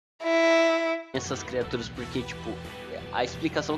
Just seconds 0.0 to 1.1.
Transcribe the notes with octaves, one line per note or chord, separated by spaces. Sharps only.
E4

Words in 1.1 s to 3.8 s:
essas criaturas, porque tipo, a explicação